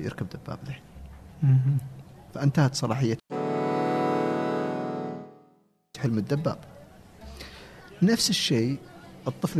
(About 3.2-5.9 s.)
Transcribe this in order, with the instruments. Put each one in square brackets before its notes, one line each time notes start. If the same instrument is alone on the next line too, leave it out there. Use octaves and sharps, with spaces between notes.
[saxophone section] A2 D3 E3 F#3 G#3 B3